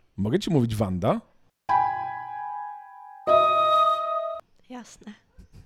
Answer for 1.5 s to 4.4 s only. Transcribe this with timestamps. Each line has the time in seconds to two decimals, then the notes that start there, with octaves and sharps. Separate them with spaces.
1.69 G5 G#5 B5
3.27 D#5 E5 D#6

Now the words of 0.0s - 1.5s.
Mogę ci mówić Wanda?